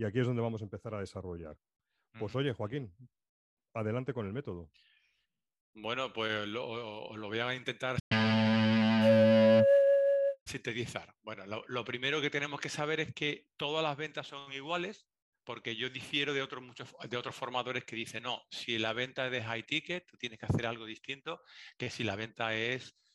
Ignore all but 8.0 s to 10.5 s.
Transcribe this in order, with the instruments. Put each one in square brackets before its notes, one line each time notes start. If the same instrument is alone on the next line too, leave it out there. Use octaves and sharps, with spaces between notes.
[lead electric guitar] A2
[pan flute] C#5